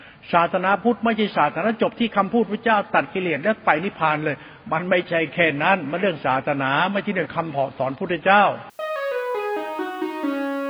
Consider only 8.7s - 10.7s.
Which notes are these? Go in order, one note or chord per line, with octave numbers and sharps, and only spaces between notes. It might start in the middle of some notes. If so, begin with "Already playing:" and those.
D#5
C#5
B4
G#4
D#4
F#4
D#4
C#4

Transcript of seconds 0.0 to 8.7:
ศาสนาพุทธไม่ใช่ศาสนาจบที่คำพูดพระเจ้าตัดกิเลสและไปนิพพานเลยมันไม่ใช่แค่นั้นมันเรื่องศาสนาไม่ใช่เรื่องคำสอนพุทธเจ้า